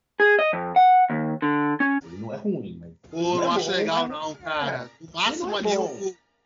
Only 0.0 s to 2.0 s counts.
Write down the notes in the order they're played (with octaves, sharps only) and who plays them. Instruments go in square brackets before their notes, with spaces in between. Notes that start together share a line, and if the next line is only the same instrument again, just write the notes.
[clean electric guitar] G#4
D#5
F2
F#5
D#2
D3
C#4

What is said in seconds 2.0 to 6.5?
Ele não é ruim, mas. Pô, não, não é acho bom, legal, não, cara. No máximo é ali o.